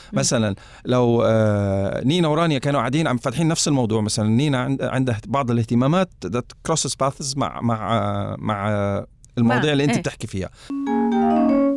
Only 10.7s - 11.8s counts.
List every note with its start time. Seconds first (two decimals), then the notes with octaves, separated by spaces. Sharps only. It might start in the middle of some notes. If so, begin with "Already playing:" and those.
Already playing: C#4
10.87 A#3 G#4 G#5
11.12 A#3 G4 G5
11.22 F5
11.30 D#4 D#5
11.36 C#4
11.49 C#4 C#5